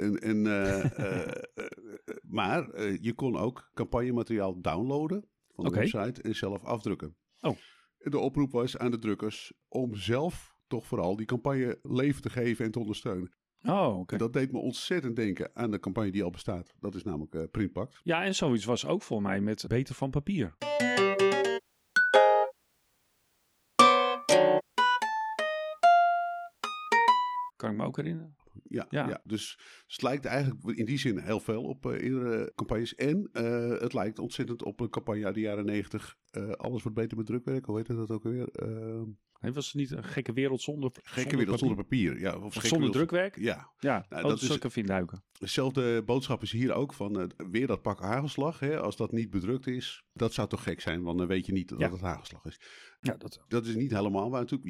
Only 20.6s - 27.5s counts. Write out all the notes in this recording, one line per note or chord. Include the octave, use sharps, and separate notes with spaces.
D4
B3
G3
G3
C#4
A#3
F#6
G#4 A#4 C5 D#5
B3 C5 C#5 D6
D3 D#3 F#3
B4
A5
D#5
F5
D#6
A#4
B5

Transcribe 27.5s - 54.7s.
Kan ik me ook herinneren. Ja, ja. Ja. dus het lijkt eigenlijk in die zin heel veel op eh, eerdere campagnes. En eh, het lijkt ontzettend op een campagne uit de jaren negentig. Alles wordt beter met drukwerk. Hoe heet dat ook alweer? Het was niet een gekke wereld zonder gekke wereld zonder papier. Ja, of zonder wereld- drukwerk? Ja, Ja, Nou, oh, dat is- is ook even induiken. dezelfde boodschap is hier ook van eh, weer dat pak hagelslag. Hè, als dat niet bedrukt is, dat zou toch gek zijn, want dan weet je niet dat Ja. het hagelslag is. Ja, dat Dat is niet helemaal waar natuurlijk.